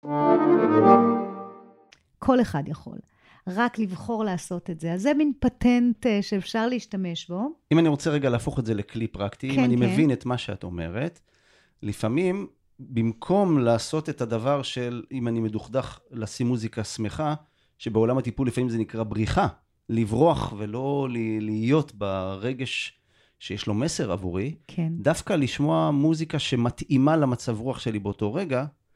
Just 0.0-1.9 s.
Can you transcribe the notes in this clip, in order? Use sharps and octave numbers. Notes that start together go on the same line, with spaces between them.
D3 D4
F3 A3
D3 D#4
F4
F3 A3 A#3
A2 D#4
G3 A#3 G4